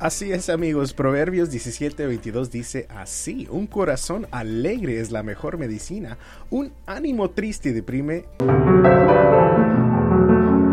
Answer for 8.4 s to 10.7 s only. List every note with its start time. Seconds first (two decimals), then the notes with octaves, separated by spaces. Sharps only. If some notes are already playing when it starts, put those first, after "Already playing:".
Already playing: C3 B3
8.49 D2
8.67 F#3
8.84 G1 C5 E5
9.03 G2
9.08 B4 D5
9.21 G1
9.32 A4 C5
9.38 E3
9.56 A3
9.74 B2
9.93 E2
10.10 F#3
10.29 A3
10.47 F#2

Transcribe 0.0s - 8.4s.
Así es, amigos. Proverbios 17:22 dice así: Un corazón alegre es la mejor medicina, un ánimo triste deprime